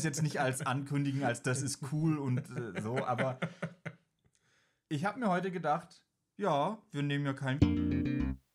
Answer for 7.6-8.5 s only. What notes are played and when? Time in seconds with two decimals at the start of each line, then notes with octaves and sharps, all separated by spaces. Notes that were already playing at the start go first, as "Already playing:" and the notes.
7.62 F2 A#3 D4
7.76 F2
7.91 C3
8.05 C3
8.20 C2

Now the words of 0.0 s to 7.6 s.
jetzt nicht als ankündigen, als das ist cool und äh, so, aber ich habe mir heute gedacht, ja, wir nehmen ja kein